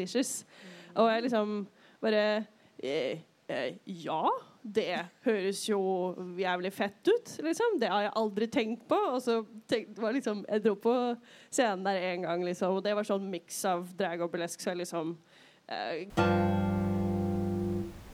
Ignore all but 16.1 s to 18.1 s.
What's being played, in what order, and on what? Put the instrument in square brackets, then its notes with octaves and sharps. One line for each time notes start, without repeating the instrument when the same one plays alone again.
[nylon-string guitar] G2 F3 F4 A5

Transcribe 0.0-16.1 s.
Licious? Og jeg liksom bare Ja, det høres jo jævlig fett ut, liksom. Det har jeg aldri tenkt på. Og så tenk, var liksom, jeg dro på scenen der en gang, liksom, og det var sånn miks av drag og burlesk, så jeg liksom eh,